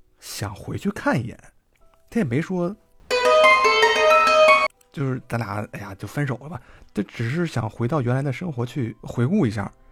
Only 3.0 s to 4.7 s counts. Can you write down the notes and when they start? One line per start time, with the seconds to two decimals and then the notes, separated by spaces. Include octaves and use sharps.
3.11 B4
3.25 D#5
3.44 C6
3.64 A4
3.82 A#5
3.96 D#5
4.10 E6
4.27 D#5
4.48 C#6